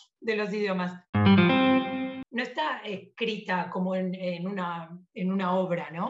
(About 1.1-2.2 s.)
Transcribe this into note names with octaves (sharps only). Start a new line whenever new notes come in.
G#2
G3
F3
C4